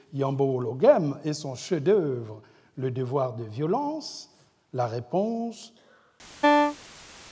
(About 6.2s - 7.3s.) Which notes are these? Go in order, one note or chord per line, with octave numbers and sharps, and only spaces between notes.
D4